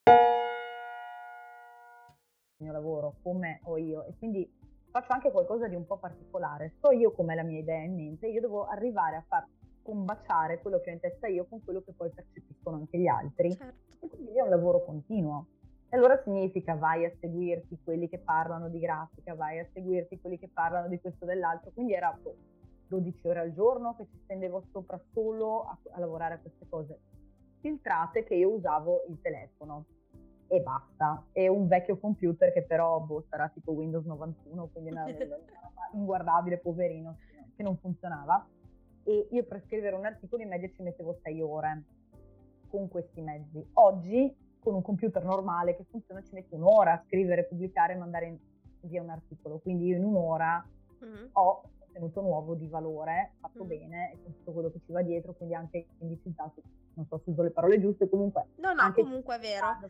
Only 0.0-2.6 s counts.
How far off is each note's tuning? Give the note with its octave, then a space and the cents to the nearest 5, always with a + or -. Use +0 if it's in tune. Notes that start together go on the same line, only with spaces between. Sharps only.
A#4 +40 F5 +45 G#5 +25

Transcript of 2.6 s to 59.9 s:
mio lavoro, come ho io, e quindi faccio anche qualcosa di un po' particolare, so io com'è la mia idea in mente, io devo arrivare a far combaciare quello che ho in testa io con quello che poi percepiscono anche gli altri. Certo. E quindi è un lavoro continuo. E allora significa vai a seguirti quelli che parlano di grafica, vai a seguirti quelli che parlano di questo e dell'altro. Quindi era 12 ore al giorno che ci stendevo sopra solo a, a lavorare a queste cose filtrate che io usavo il telefono e basta. E un vecchio computer che però boh, sarà tipo Windows 91, quindi una, una inguardabile, poverino, che non funzionava e io per scrivere un articolo in media ci mettevo 6 ore con questi mezzi. Oggi con un computer normale che funziona ci metto un'ora a scrivere, pubblicare e mandare via un articolo, quindi io in un'ora mm-hmm. ho contenuto nuovo di valore, fatto mm. bene e con tutto quello che ci va dietro, quindi anche indicizzato. Non so se uso le parole giuste, comunque. No, no, comunque è vero.